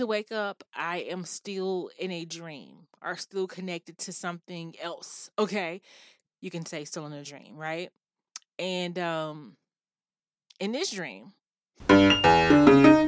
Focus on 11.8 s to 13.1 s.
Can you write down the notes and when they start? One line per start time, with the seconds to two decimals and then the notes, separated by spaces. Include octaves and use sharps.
11.89 G2
12.10 F7
12.24 E2
12.50 D3
12.67 C#3
12.84 D#4